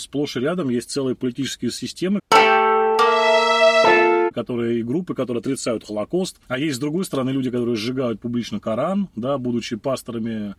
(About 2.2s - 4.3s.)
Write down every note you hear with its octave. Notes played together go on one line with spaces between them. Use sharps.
A3 G4 A4
A#3 E5
F4 A4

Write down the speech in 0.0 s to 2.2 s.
сплошь и рядом есть целые политические системы,